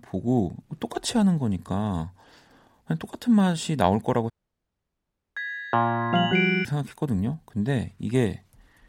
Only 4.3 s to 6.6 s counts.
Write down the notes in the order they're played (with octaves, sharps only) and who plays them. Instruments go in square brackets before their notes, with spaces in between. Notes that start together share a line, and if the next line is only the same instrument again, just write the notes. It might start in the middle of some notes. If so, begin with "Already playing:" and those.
[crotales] G#6 A6 B6
[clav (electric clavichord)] A#2
[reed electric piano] F3 G3 F5 [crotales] F7 F#7
[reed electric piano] F3 G3 F#4 [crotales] F#6 C7 D7